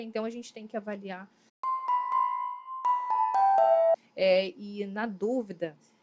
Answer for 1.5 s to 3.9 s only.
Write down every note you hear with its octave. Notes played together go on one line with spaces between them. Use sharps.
C6
B5
C6
B5
A5
G5
E5